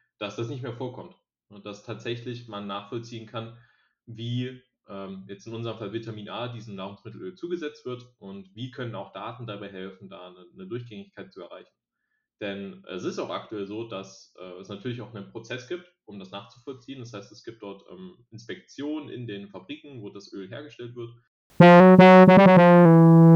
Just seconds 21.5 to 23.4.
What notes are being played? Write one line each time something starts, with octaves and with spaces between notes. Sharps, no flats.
F3
F#3
F#3
F#3
G3
F#3
F3
E3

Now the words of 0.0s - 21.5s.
dass das nicht mehr vorkommt und dass tatsächlich man nachvollziehen kann, wie ähm, jetzt in unserem Fall Vitamin A diesem Nahrungsmittelöl zugesetzt wird und wie können auch Daten dabei helfen, da eine, eine Durchgängigkeit zu erreichen. Denn es ist auch aktuell so, dass äh, es natürlich auch einen Prozess gibt, um das nachzuvollziehen. Das heißt, es gibt dort ähm, Inspektionen in den Fabriken, wo das Öl hergestellt wird,